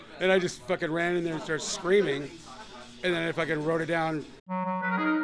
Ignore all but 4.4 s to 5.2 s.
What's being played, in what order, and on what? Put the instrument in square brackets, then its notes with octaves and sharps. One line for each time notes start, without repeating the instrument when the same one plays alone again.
[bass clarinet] F#3
F#3
[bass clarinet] F#3 [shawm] B4
[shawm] A#4
[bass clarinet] D#4 [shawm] G#4
[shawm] A#4